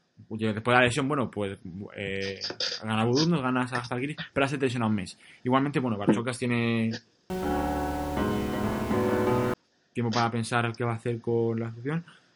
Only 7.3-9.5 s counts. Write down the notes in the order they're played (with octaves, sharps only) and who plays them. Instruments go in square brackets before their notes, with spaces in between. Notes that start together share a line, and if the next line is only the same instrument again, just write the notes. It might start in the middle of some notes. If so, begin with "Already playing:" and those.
Already playing: [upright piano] F#3
[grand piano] D2 D3 A3 C#4
[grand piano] C#2 B2 F#3 [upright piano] G#2
[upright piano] G#2
A2
G#2
[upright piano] F#2 [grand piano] A2 F#3 B3 D4
[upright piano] G#2
B2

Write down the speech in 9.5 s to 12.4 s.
tiempo para pensar qué va a hacer con la asociación.